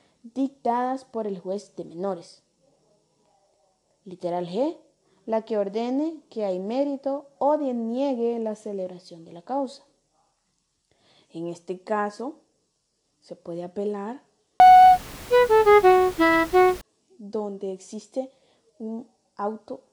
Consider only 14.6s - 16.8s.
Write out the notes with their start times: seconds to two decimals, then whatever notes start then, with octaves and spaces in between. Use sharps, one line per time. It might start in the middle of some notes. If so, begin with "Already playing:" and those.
Already playing: F#5
15.30 B4
15.49 A4
15.65 G#4
15.82 F#4
16.18 E4
16.52 F#4